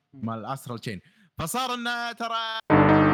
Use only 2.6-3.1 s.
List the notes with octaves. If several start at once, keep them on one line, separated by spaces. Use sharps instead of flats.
G1 G2 D3 D#4
D4
D#4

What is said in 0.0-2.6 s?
مال Astral Chain فصار إنه ترى